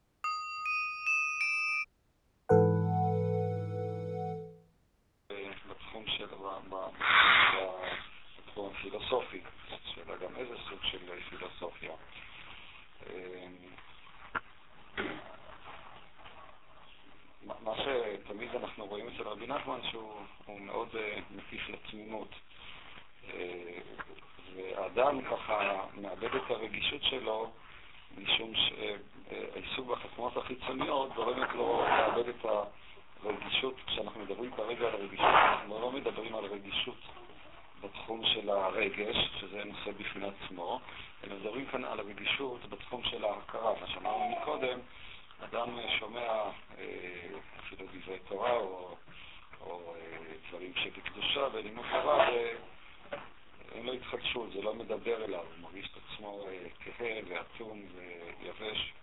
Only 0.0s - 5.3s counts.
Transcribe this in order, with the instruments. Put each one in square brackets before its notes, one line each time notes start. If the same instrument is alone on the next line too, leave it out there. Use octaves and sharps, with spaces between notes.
[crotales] D#6
D#7
E7
D7
[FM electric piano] G#2 E3 A4 B4 F#5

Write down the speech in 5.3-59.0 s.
בתחום של... בתחום הפילוסופי, שאלה גם איזה סוג של פילוסופיה. מה שתמיד אנחנו רואים אצל רבי נחמן שהוא מאוד מטיף לתמימות. והאדם ככה מאבד את הרגישות שלו משום שהעיסוק בחכמות החיצוניות גורמת לו לאבד את הרגישות, כשאנחנו מדברים כרגע על הרגישות, אנחנו לא מדברים על רגישות בתחום של הרגש, שזה נושא בפני עצמו, אלא מדברים כאן על הרגישות בתחום של ההכרה. מה שאמרנו מקודם, אדם שומע אה, אפילו דברי תורה או, או אה, דברים שבקדושה בלימוד תורה, אין לו התחדשות, זה לא מדבר אליו, הוא מרגיש את עצמו אה, כהה ואטום ויבש,